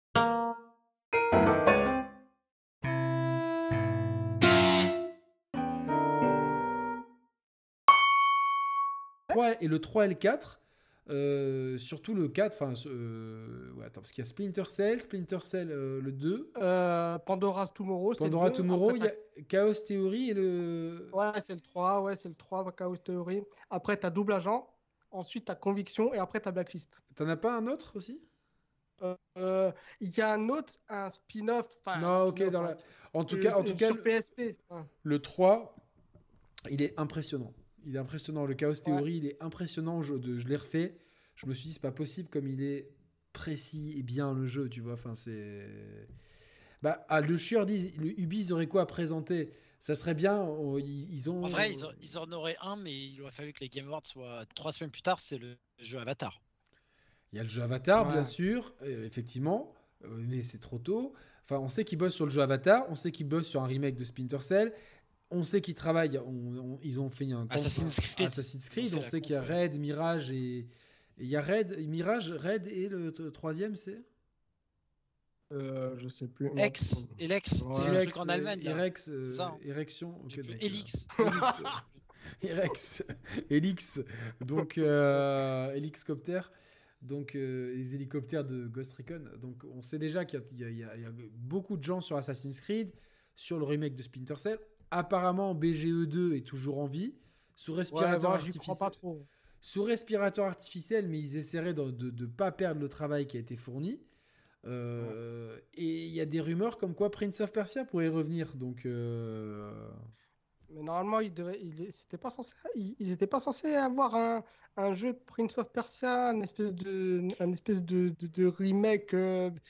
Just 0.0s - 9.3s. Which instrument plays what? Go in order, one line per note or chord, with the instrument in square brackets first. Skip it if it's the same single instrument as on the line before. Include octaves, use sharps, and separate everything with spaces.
[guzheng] A#3
[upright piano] A#4 C7 D#7
F#1 D2 B3 E4 A#4
D#3 A4 B4 E5 D6
C#2 G#3 B4 C#5 A6 D#7
C4
[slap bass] C3 [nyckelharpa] E4
[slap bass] G#2 B2
[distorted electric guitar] F#2 [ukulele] F4 [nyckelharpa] E5
[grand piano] E2 B3 G5 [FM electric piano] C#4
[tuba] D3 [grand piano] D#4 E4 [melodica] A#4
[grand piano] B1 D4 G4 [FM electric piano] B3
[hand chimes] C#6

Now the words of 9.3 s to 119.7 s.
3, et le 3 et le 4, euh, surtout le 4, enfin, euh, ouais, attends, parce qu'il y a Splinter Cell, Splinter Cell euh, le 2, Euh, Pandora's Tomorrow, c'est Pandora le. Tomorrow, il y a Chaos Theory et le. t'as- Ouais, c'est le 3, ouais, c'est le 3, Chaos Theory. Après, tu as Double Agent. Ensuite, tu as Conviction. Et après, tu as Blacklist. T'en as pas un autre aussi? Euh, Il y a un autre, un spin-off. Non, un ok, spin-off, dans la- En tout euh, cas, en tout cas, sur PSP. ouais. le 3, il est impressionnant. Il est impressionnant. Le Chaos Theory, il est impressionnant. Je, je l'ai refait. Je me suis dit, c'est pas possible comme il est précis et bien le jeu, tu vois. Enfin, c'est. Bah, ah, le chieur dit, le Ubi, ils auraient quoi à présenter? Ça serait bien. on- ils, ils ont. En vrai, ils, en- ils en auraient un, mais il aurait fallu que les Game Awards soient trois semaines plus tard. C'est le jeu Avatar. Il y a le jeu Avatar, Ouais. bien sûr, euh, effectivement, euh, mais c'est trop tôt. Enfin, on sait qu'ils bossent sur le jeu Avatar, on sait qu'ils bossent sur un remake de Splinter Cell, on sait qu'ils travaillent, on- on- ils ont fait un Assassin's Creed. Assassin's Creed, on sait qu'il y a. Red, Mirage et il y a Red, Mirage, Red et le troisième c'est Euh, je sais plus. Ex, Elex, Ouais. c'est le Erex, truc en Allemagne. Erex, euh, ça, hein. donc, Elix. Elix, euh, Erex, Elix, donc euh, Elixcopter, donc euh, les hélicoptères de Ghost Recon. Donc on sait déjà qu'il y, y y a beaucoup de gens sur Assassin's Creed, sur le remake de Splinter Cell. Apparemment, BGE2 est toujours en vie, sous Ouais, respirateur crois artificiel. pas trop. Sous respirateur artificiel, mais ils essaieraient de ne pas perdre le travail qui a été fourni. Euh, Et il y a des rumeurs comme quoi Prince of Persia pourrait revenir. Donc, euh, Mais normalement, ils devaient, ils, c'était pas censé, ils, ils étaient pas censés avoir un, un jeu Prince of Persia, un espèce de, un espèce de, de, de remake, euh,